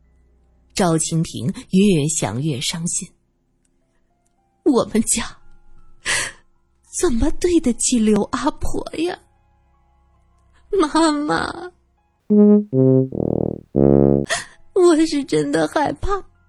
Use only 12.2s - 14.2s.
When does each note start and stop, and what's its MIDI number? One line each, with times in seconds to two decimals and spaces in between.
12.30 12.56 56
12.73 13.00 48
13.12 13.53 27
13.76 14.22 37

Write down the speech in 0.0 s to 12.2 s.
赵清平越想越伤心。我们家怎么对得起刘阿婆呀？妈妈，